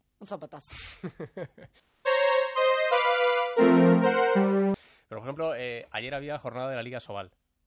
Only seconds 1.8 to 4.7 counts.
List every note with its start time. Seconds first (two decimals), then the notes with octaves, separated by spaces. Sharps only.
2.05 C5 C#5 A#5
2.55 C5 D#5 C6
2.91 B4 F5 B5 D6
3.56 F3 A3 C4 A#4
4.01 A#4 C5 F#5
4.35 G3